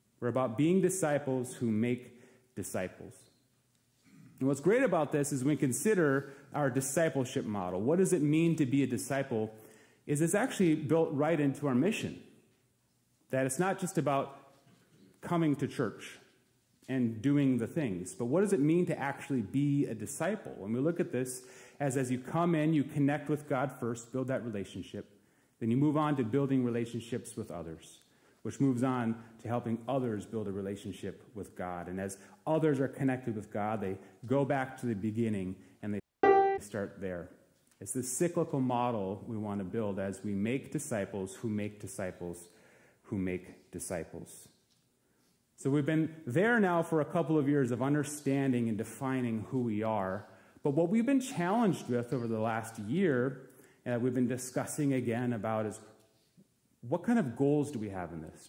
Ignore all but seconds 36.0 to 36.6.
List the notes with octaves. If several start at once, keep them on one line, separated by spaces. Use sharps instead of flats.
G4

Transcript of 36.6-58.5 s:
start there. It's this cyclical model we want to build as we make disciples who make disciples who make disciples. So we've been there now for a couple of years of understanding and defining who we are. But what we've been challenged with over the last year, and that we've been discussing again about, is what kind of goals do we have in this?